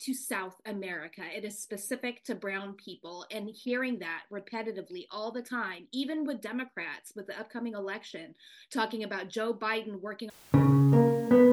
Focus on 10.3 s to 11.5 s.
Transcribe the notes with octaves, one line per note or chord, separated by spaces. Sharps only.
C#3
A#3
B3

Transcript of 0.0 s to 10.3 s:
to South America. It is specific to brown people. And hearing that repetitively all the time, even with Democrats with the upcoming election, talking about Joe Biden working